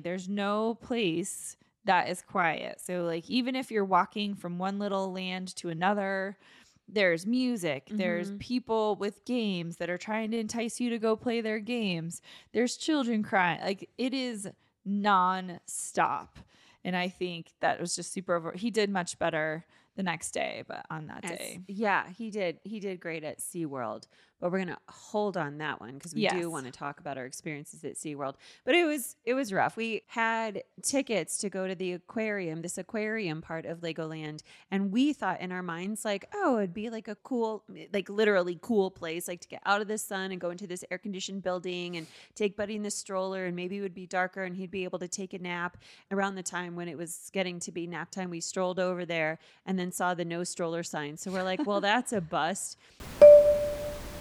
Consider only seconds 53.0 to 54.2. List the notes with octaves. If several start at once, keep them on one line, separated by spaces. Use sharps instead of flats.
D5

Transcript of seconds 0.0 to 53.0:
There's no place that is quiet. So like even if you're walking from one little land to another, there's music, there's mm-hmm. people with games that are trying to entice you to go play their games. There's children crying. Like it is non-stop. And I think that was just super over. He did much better the next day, but on that As- day. yeah, he did. He did great at SeaWorld. But we're gonna hold on that one because we Yes. do want to talk about our experiences at SeaWorld. But it was it was rough. We had tickets to go to the aquarium, this aquarium part of Legoland, and we thought in our minds, like, oh, it'd be like a cool, like literally cool place, like to get out of the sun and go into this air conditioned building and take Buddy in the stroller, and maybe it would be darker and he'd be able to take a nap. Around the time when it was getting to be nap time, we strolled over there and then saw the no stroller sign. So we're like, well, that's a bust.